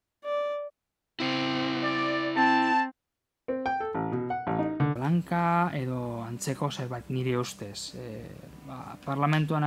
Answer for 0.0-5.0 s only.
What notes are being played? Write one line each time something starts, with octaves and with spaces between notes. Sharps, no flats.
D5
C4 E4 C5
D5
C4 A5
C4
G5
A4
A1
B2
F#5
A1
D#4
D3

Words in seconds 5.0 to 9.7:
blanca edo antzeko zerbait nire ustez. E, ba, parlamentuan